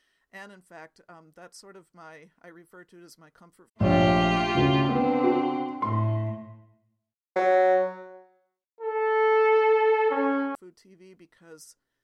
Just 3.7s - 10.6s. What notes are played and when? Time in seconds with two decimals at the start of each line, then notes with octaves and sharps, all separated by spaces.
3.80 A#1 A3 F4 G4 C#5
4.55 D2 C#3
4.89 D3 B3 C4
5.24 F#4
5.82 A2 C6
7.36 F#3
8.81 A4
10.11 C#4